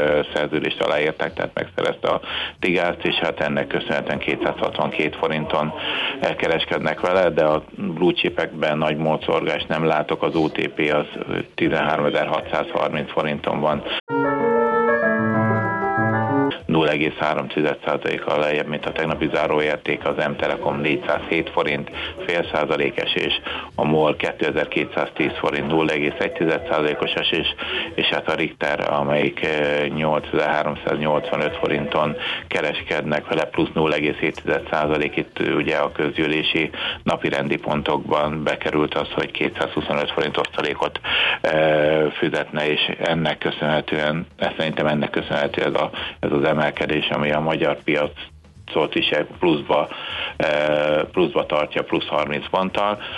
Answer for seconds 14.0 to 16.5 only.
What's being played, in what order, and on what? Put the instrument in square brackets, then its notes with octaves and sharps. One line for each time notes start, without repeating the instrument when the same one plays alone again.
[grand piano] C#3 [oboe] A#4
[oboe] A4 [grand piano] C#5
[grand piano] A#3
D5
A#3
[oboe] C#5 [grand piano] D5
[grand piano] A3 [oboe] E4
[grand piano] A2 [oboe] E4
[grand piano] A2
G3
G3
G4
A2
[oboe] D4 [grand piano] G4
[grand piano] C#3 [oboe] D4